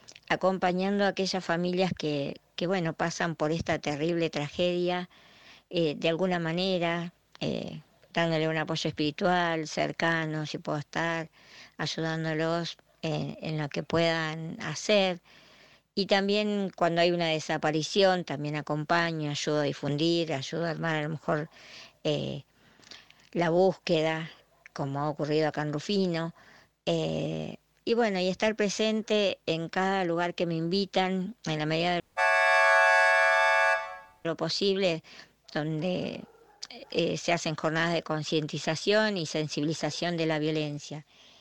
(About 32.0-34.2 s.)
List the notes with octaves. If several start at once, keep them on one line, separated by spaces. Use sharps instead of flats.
C#5 E5 F#5 A5 D6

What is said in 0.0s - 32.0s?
acompañando a aquellas familias que, que bueno, pasan por esta terrible tragedia eh, de alguna manera, eh, dándole un apoyo espiritual, cercano, si puedo estar, ayudándolos en, en lo que puedan hacer. Y también cuando hay una desaparición, también acompaño, ayudo a difundir, ayudo a armar a lo mejor eh, la búsqueda, como ha ocurrido acá en Rufino. Eh, y bueno, y estar presente en cada lugar que me invitan, en la medida de